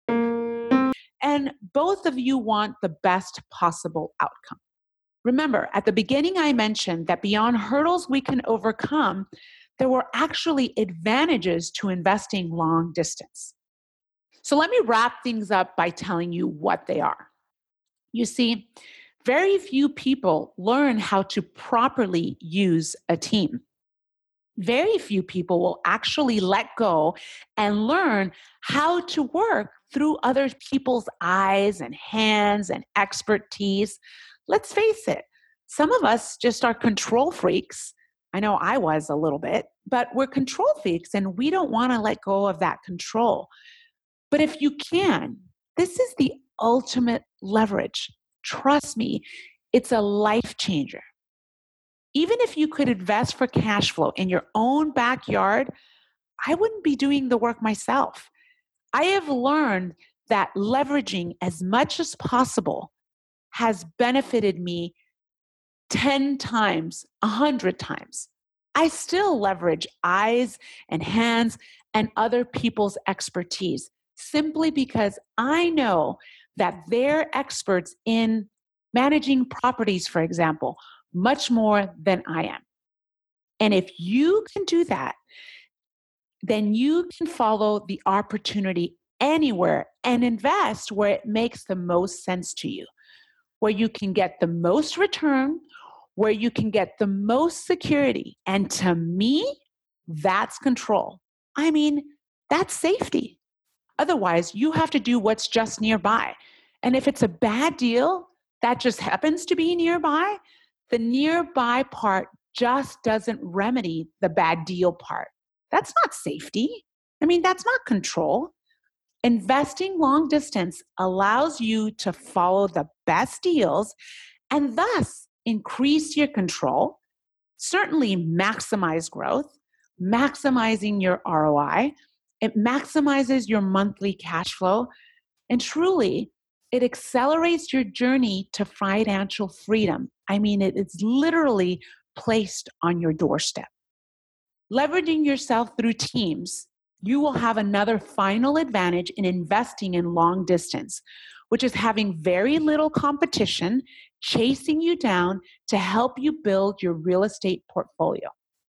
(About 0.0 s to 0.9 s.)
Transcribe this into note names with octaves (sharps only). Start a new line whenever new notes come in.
A#3
C4